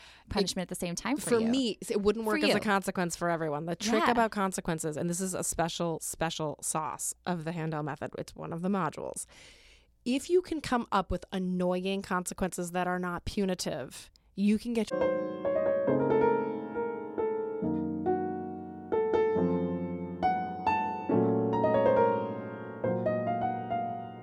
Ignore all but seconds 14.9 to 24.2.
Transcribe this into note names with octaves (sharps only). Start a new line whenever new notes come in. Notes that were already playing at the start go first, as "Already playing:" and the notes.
Already playing: D#3 F#3 C5 C#5
C5
C#5
D#5
C#5
C#3 A3 C4 D#4 C5
A#4
A4
A#4
A#4
A4
F#2 D#3 A#3 D#4
F#4
A4
A4
F#2 F3 C4
F#5
A5
A#2 F#3 A3 C#4
A#5
D#5
C#5
C5
A#4
A#2 F#3 A#3 C5
D#5
F5
F#5
F5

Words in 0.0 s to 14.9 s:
punishment at the same time for, for me it wouldn't work as a consequence for everyone the trick yeah. about consequences and this is a special special sauce of the handel method it's one of the modules if you can come up with annoying consequences that are not punitive, you can get